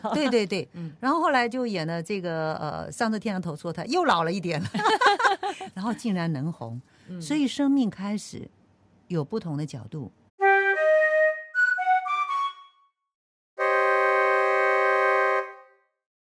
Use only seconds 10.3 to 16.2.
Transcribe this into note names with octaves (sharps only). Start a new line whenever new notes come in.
G4
D#5
F#6
F#5
D6
C#6
G4 C5 C#5 D#5